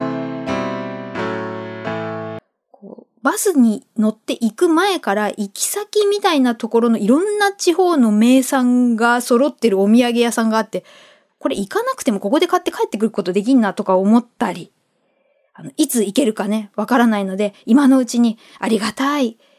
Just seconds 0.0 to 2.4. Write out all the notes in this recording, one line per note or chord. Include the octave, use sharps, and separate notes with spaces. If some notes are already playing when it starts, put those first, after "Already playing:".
Already playing: C3 E3 A3 C4
B2 G3 C4 E4
A2 F#3 A3 C#4
A2 E3 A3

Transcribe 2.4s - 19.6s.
こうバスに乗って行く前から行き先みたいなところのいろんな地方の名産が揃ってるお土産屋さんがあって、これ行かなくてもここで買って帰ってくることできんなとか思ったり、あの、いつ行けるかね、わからないので、今のうちにありがたい、